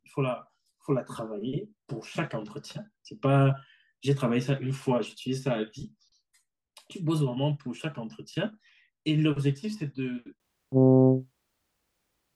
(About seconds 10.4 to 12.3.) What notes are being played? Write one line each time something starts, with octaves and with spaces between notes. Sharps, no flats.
C3